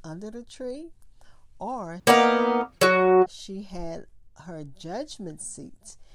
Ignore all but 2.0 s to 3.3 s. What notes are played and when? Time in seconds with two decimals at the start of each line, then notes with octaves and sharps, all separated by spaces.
2.07 A#3 B3 D#4 F5
2.81 F#3 F#4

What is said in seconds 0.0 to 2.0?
under the tree or